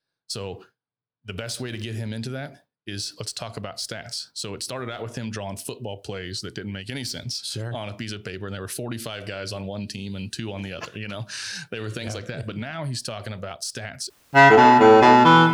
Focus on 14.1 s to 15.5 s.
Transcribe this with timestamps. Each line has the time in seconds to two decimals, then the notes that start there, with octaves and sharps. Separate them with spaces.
14.35 C#3
14.50 A2
14.57 B2
14.80 A2
15.02 B2
15.24 E3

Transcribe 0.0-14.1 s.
So the best way to get him into that is let's talk about stats. So it started out with him drawing football plays that didn't make any sense Sure. on a piece of paper. And there were 45 guys on one team and two on the other, you know, there were things Yeah. like that. But now he's talking about stats.